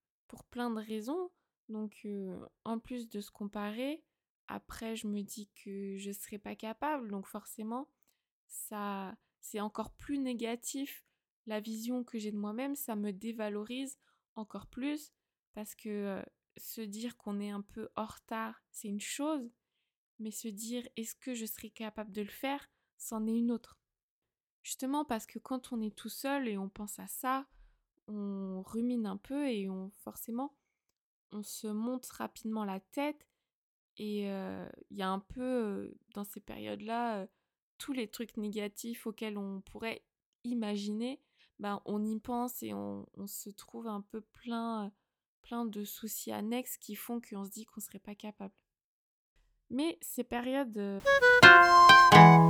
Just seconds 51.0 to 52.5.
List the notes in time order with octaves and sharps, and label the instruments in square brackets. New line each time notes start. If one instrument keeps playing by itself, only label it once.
[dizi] C#5
B4
[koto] F4 C5 [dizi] F#4
[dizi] C6
[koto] G5
[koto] E3 G#3 [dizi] F#5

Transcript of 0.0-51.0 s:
pour plein de raisons, donc en plus de se comparer, après je me dis que je serais pas capable, donc forcément ça c'est encore plus négatif. La vision que j'ai de moi-même, ça me dévalorise encore plus. Parce que se dire qu'on est un peu en retard, c'est une chose, mais se dire est-ce que je serai capable de le faire, c'en est une autre. Justement parce que quand on est tout seul et on pense à ça, on rumine un peu et on forcément on se monte rapidement la tête et il y a un peu dans ces périodes-là tous les trucs négatifs auxquels on pourrait imaginer, ben, on y pense et on, se trouve un peu plein, plein de soucis annexes qui font qu'on se dit qu'on serait pas capable. Mais ces périodes,